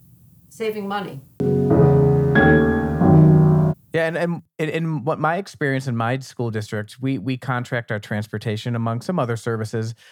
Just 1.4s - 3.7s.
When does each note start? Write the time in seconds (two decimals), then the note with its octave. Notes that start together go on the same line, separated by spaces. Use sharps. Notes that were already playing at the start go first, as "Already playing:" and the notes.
Already playing: F#2 C#3 G#3 B3
1.70 E2 C#3 G#3 B3
2.35 D#2 D#3 A3 C#4 G#6
3.01 G#1 F#2 D#3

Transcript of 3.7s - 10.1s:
Yeah, and, and in, in what my experience in my school district, we we contract our transportation among some other services.